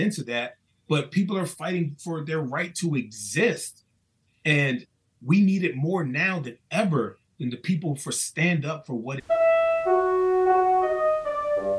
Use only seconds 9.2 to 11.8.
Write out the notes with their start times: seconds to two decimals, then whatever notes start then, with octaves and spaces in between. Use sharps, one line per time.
9.30 E5
9.86 F#4
10.46 F#4
10.81 D#5
11.25 D5
11.57 G2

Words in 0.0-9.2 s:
into that, but people are fighting for their right to exist. And we need it more now than ever than the people for stand up for what